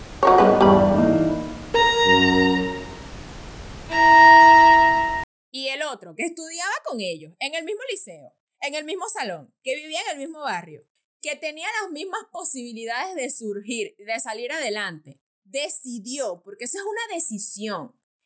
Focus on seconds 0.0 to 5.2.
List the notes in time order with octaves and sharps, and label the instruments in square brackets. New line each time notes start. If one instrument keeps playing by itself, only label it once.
[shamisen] F#3 A#4 C#5
[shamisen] D#3 E3 B4 [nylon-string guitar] G3 B3 G#4
[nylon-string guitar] E2 G2 [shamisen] G3 B5
[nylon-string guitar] E3 A#3 D#4
[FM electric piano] A#4 [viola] A#5
[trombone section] F#2
[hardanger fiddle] E4 A#5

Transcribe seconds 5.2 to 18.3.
Y el otro, que estudiaba con ellos en el mismo liceo, en el mismo salón, que vivía en el mismo barrio, que tenía las mismas posibilidades de surgir, de salir adelante, decidió, porque esa es una decisión,